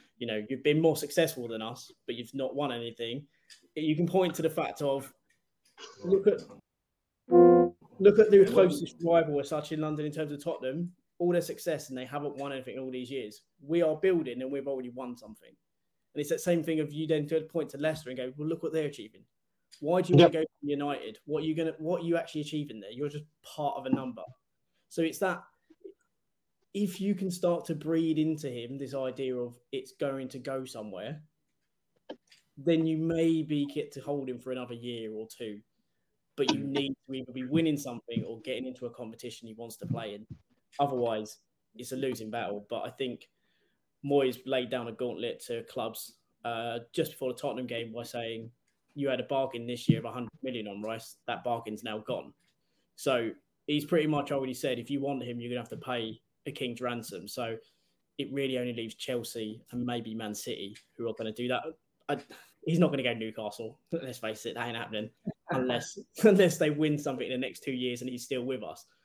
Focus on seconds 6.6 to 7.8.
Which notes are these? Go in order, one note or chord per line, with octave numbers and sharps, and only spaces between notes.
F2 F3 B3 F4